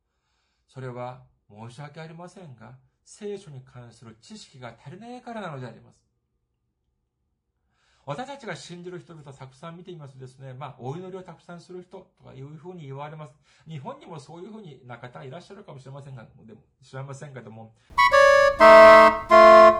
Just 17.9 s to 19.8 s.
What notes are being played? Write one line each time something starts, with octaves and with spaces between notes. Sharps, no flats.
B5 C#6
C#5 D5
A3 D#4 E5 C6
A3 F4 C6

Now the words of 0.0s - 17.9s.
それは、申し訳ありませんが、聖書に関する知識が足りないからなのであります。私たちが信じる人々をたくさん見ていますとですね、まあ、お祈りをたくさんする人とかいうふうに言われます。日本にもそういうふうにな方いらっしゃるかもしれませんが、でも、知らませんけども、